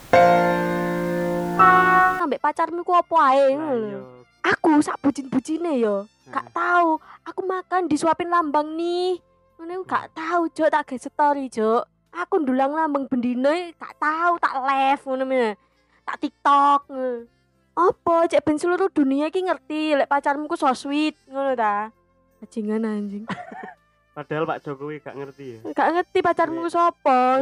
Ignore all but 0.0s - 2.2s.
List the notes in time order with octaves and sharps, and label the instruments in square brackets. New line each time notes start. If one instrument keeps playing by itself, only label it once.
[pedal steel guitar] F3 A#3 D4 [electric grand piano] C5 C#7 [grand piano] F5
[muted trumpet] F#4 [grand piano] E6